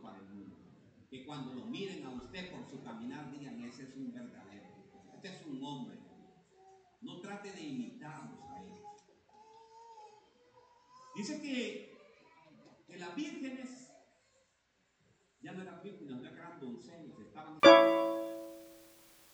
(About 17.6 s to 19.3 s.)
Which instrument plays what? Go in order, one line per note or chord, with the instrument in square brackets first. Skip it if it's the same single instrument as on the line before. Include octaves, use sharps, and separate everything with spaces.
[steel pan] E4 C#5 D6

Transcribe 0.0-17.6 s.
para el mundo. Que cuando lo miren a usted por su caminar digan, ese es un verdadero. Este es un hombre. No trate de imitarlos a ellos. Dice que, que las vírgenes ya no eran vírgenes, no eran doncellas, estaban